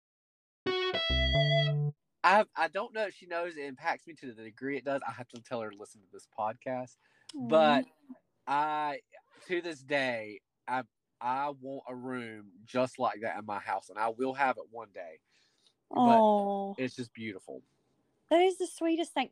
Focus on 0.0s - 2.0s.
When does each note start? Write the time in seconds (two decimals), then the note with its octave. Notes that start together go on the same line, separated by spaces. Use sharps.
0.67 F#4
0.95 E5
1.10 C2
1.35 D3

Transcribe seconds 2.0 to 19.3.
I I don't know if she knows it impacts me to the degree it does. I have to tell her to listen to this podcast. But I to this day I I want a room just like that in my house, and I will have it one day. oh, It's just beautiful. that is the sweetest thing.